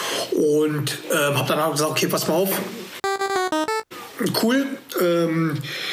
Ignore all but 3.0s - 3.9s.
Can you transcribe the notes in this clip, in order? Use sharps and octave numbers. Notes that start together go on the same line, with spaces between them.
G4
G4
G4
F#4
D#4
A4